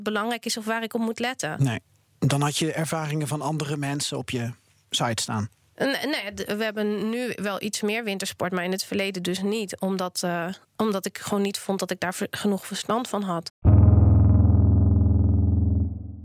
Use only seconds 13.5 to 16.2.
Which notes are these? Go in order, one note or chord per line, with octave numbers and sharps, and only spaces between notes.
E2 G#2 B2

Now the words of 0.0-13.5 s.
belangrijk is of waar ik op moet letten. Nee dan had je ervaringen van andere mensen op je site staan. Nee, we hebben nu wel iets meer wintersport, maar in het verleden dus niet. Omdat, uh, omdat ik gewoon niet vond dat ik daar genoeg verstand van had.